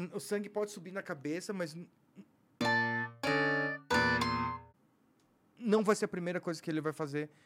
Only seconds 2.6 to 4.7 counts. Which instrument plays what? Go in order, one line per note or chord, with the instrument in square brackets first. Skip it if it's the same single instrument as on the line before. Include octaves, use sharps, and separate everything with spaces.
[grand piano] A#2 [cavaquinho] D5 A5
[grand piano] D3 C#4 [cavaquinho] D5 D#5
[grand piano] E2 A#2 [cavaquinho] B4 D5
[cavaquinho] C6